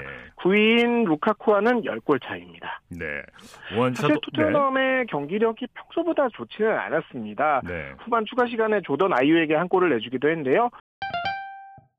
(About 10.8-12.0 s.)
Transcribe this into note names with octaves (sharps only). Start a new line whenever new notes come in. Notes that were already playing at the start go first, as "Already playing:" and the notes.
G5
F5
G5